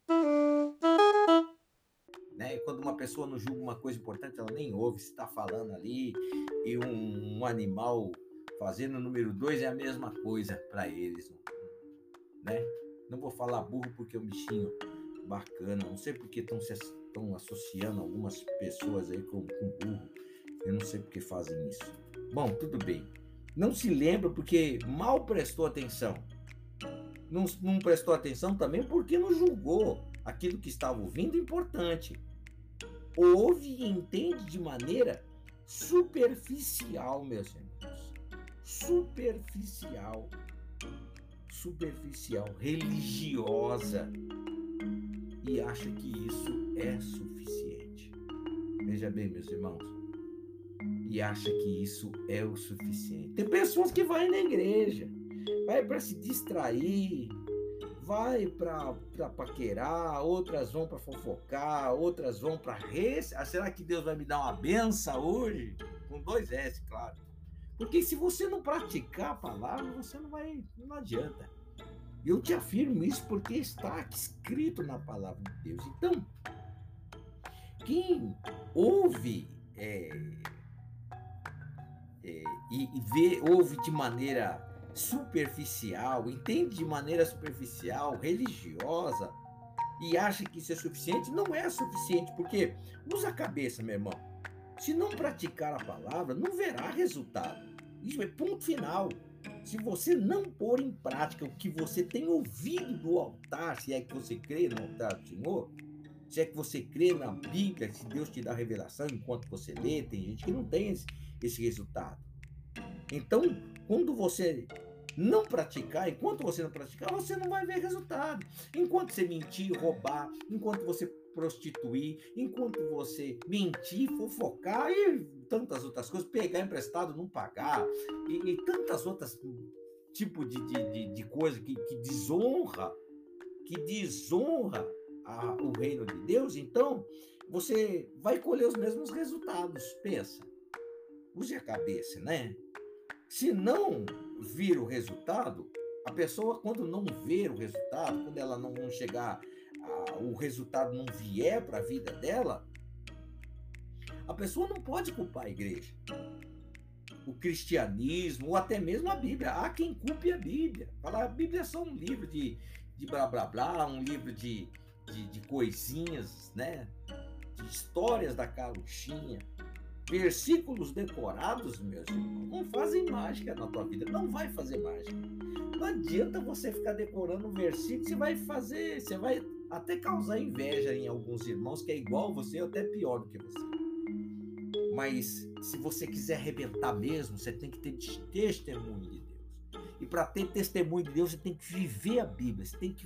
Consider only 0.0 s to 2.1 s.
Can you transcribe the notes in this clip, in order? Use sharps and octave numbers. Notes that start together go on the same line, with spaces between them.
E4
D4
E4
G#4
G#4
E4